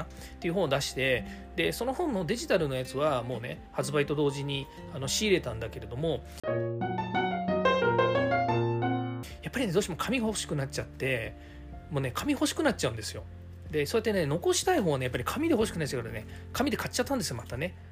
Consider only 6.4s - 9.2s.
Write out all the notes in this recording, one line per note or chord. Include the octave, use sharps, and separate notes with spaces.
D#5
A#2 C#5
F#3 F#5
A5
F#3 F#5
F5
F#3 D#5
C5
A#2 A#4
C5
C4 C#5
F5
A#2 A5
C4 F#5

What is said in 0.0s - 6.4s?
っていう本を出してでその本のデジタルのやつはもうね発売と同時にあの仕入れたんだけれども